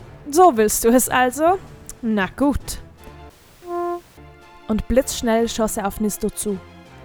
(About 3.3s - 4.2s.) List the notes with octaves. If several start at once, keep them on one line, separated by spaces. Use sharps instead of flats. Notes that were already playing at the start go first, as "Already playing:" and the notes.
F4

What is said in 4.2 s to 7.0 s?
Und blitzschnell schoss er auf Nisto zu.